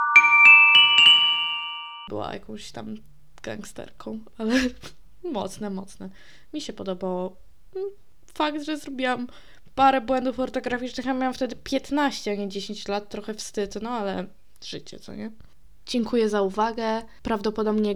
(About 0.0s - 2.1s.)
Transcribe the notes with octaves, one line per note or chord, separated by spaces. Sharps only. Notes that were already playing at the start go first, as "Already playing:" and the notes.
Already playing: A#5 D6 F#6
D7
E7
F#7
F7
F#7